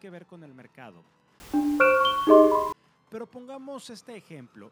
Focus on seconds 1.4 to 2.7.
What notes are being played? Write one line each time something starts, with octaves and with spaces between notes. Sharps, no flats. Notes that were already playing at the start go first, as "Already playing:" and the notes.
D4
C5 C#6 F6 F#6 D7 E7
C#6 G7
D#4 G4 G#4 D#5 C6
B5 C6